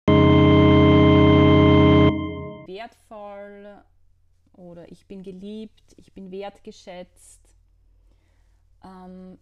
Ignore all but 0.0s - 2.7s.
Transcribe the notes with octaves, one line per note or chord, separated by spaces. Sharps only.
F2 C#3 G#3 D#4 C6